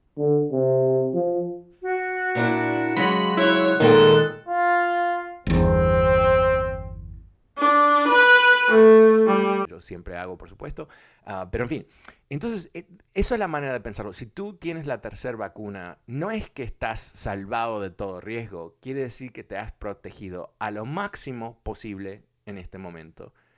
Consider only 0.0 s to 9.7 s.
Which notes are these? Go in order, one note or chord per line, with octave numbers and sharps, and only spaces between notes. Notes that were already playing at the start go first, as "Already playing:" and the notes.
D3
C3
F3
F#4
A#2 D4 E4
C#3 F#3 G#3 B5
E4 C#5 F#6
A#2 D#3 G#3 A4 G5
F4
G1 E2 C4
D4
B4
A3
G3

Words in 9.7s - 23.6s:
yo siempre hago, por supuesto. Ah, pero en fin, entonces, eh, eso es la manera de pensarlo. Si tú tienes la tercera vacuna, no es que estás salvado de todo riesgo, quiere decir que te has protegido a lo máximo posible en este momento